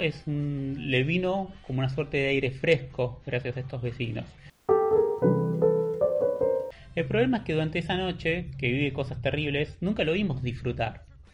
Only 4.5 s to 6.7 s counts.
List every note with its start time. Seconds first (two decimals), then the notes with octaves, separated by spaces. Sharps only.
4.69 G4 A4
4.91 A4
4.95 G#4 A#4
5.21 C3 E3 G3 A4 B4
5.62 A4 B4
6.01 C5 D5
6.21 B4 C#5
6.41 A#4 C5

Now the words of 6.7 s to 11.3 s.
El problema es que durante esa noche, que vive cosas terribles, nunca lo vimos disfrutar